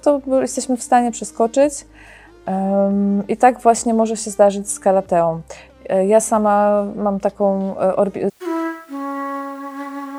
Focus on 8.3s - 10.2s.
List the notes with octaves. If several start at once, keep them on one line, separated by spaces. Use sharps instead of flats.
F#4
E4
C#4